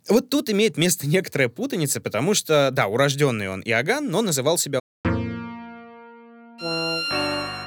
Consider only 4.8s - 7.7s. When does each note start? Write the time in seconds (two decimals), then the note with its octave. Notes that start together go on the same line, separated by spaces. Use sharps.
5.05 F2 A2 F3 A#3
6.62 E3 F6
7.10 G1 D4 F#4 E7